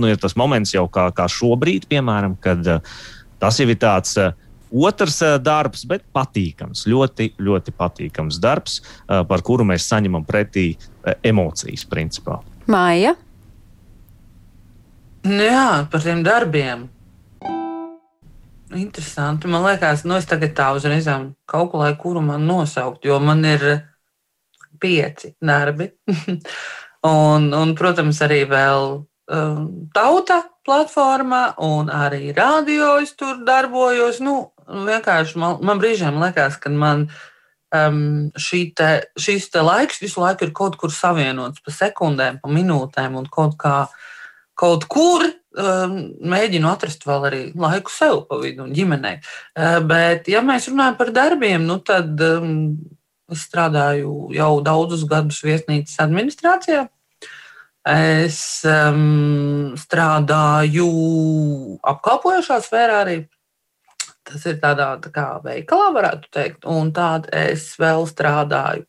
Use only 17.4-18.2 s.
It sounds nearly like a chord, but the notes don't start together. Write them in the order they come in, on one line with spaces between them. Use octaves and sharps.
F#5 G5 E4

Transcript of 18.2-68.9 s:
Interesanti. Man liekas, nu es tagad tā uzreiz kalkulēju, kuru man nosaukt, jo man ir pieci darbi. un, un, protams, arī vēl um, tauta platformā, un arī radio es tur darbojos. Nu, vienkārši man, man brīžiem liekas, ka man um, te, šīs te laiks visu laiku ir kaut kur savienots pa sekundēm, pa minūtēm un kaut kā. Kaut kur mēģinu atrast vēl arī laiku sev pa vidu un ģimenei. Ehm, bet, ja mēs runājam par darbiem, nu tad um, es strādāju jau daudzus gadus viesnīcas administrācijā. Es um, strādāju apkalpojošā sfērā arī. Tas ir tādā tā kā veikalā, varētu teikt. Un tādā es vēl strādāju